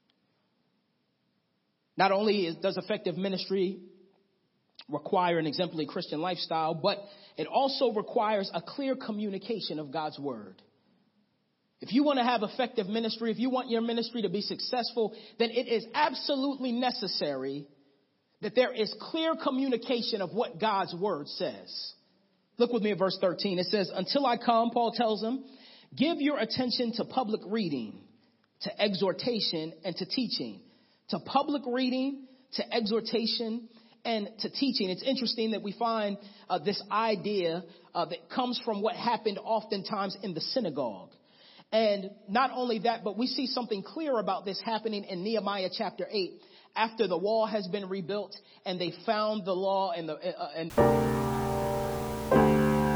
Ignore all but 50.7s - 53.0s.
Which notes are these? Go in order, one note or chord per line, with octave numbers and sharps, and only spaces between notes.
D2 C3 A#4 D5
D2 D3 G4 C5